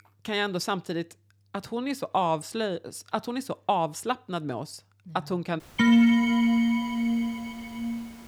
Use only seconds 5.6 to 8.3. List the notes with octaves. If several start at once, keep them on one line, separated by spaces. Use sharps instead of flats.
A#3 B5 C#7 G7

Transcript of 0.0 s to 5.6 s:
kan jag ändå samtidigt, att hon är så, avslöj, att hon är så avslappnad med oss, att hon kan